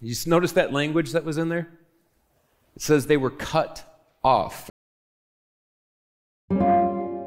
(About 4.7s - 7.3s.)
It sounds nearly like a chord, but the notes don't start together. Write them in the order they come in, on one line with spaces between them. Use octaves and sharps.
G3 C#4 F4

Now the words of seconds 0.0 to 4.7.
You notice that language that was in there? It says they were cut off.